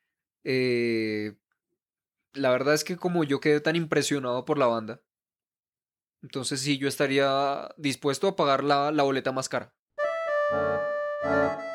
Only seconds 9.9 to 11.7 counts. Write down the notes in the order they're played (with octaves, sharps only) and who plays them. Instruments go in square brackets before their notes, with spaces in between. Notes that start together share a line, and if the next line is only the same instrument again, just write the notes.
[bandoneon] D5
E5
D5
F#2 D3 A3 C#4
F#2 D3 A3 C#4 E5
D5
E5
E5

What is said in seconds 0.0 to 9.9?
eh, la verdad es que como yo quedé tan impresionado por la banda, entonces sí, yo estaría dispuesto a pagar la, boleta más cara.